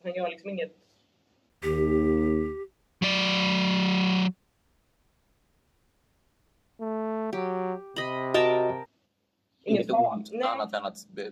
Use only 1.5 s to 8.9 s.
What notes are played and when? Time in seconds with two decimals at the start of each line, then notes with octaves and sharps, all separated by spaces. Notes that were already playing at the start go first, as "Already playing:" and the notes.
1.63 D#2 G4
3.02 F#3 D5
6.81 A3
7.33 F#3 G4
7.96 C3 D#5 B5
8.34 F#4 A#4 D#5 G5 A5